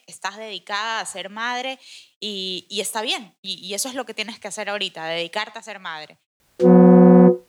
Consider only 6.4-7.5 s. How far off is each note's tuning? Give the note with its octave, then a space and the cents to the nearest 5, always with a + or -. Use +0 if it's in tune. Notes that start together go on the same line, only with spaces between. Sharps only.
F#3 -40 B3 +10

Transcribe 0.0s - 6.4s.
estás dedicada a ser madre y, está bien. Y, eso es lo que tienes que hacer ahorita, dedicarte a ser madre.